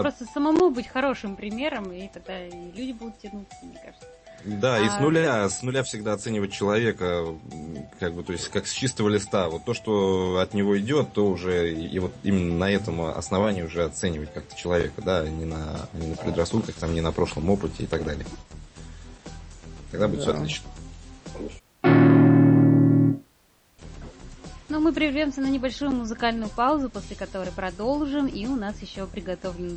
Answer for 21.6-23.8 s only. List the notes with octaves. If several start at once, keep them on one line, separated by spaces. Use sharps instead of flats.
A#2 D#3 C#4 F4 F#4